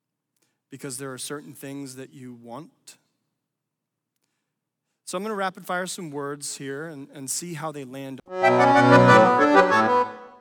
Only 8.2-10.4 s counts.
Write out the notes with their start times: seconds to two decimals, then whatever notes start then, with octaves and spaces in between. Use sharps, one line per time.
8.28 F#3
8.43 B2 E5 G5
8.59 C#4 D5 F#5
8.75 B2 D5 F#5
8.91 F#3 B4 D5
9.07 A2 B4 D5
9.23 B3
9.38 D4 A4 C#5
9.54 F#3 G4 B4
9.70 A2 A4 C#5
9.86 B3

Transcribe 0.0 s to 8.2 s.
Because there are certain things that you want? So I'm going to rapid fire some words here and, and see how they land